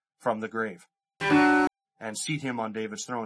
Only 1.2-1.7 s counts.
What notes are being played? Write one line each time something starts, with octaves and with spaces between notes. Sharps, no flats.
G3
F#3 D4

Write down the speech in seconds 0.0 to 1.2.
from the grave